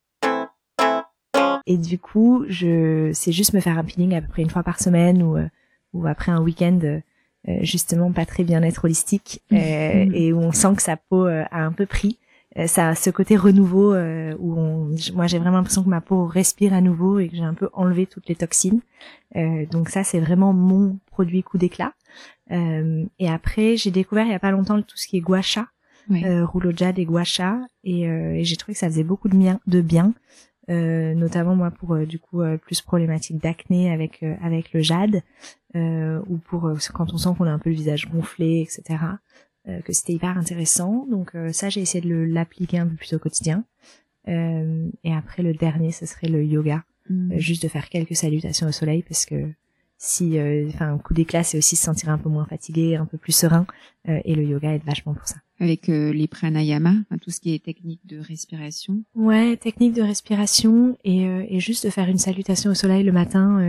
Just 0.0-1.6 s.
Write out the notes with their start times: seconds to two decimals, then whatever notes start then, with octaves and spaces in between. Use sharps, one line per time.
0.23 E3 A3 C4 E4
0.79 E3 A3 C4 E4
1.34 F3 G#3 C#4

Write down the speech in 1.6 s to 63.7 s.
Et du coup, je, c'est juste me faire un peeling à peu près une fois par semaine ou, ou après un week-end. euh, justement pas très bien-être holistique euh, Mhm. et où on sent que sa peau euh, a un peu pris. Euh, ça a ce côté renouveau euh, où on, moi j'ai vraiment l'impression que ma peau respire à nouveau et que j'ai un peu enlevé toutes les toxines. Euh, donc ça c'est vraiment mon produit coup d'éclat. Euh, et après j'ai découvert il y a pas longtemps tout ce qui est gua sha, Ouais. euh, rouleau de jade et gua sha et, euh, et j'ai trouvé que ça faisait beaucoup de bien, de bien. Euh, notamment moi pour euh, du coup euh, plus problématique d'acné avec euh, avec le jade euh, ou pour euh, quand on sent qu'on a un peu le visage gonflé etc que c'était hyper intéressant donc euh, ça j'ai essayé de l'appliquer un peu plus au quotidien Euh, et après le dernier ce serait le yoga Mm. Euh, juste de faire quelques salutations au soleil parce que si, enfin, un coup d'éclat, c'est aussi se sentir un peu moins fatigué, un peu plus serein. et le yoga aide vachement pour ça. Avec les pranayama, tout ce qui est technique de respiration. Ouais, technique de respiration et, et juste de faire une salutation au soleil le matin,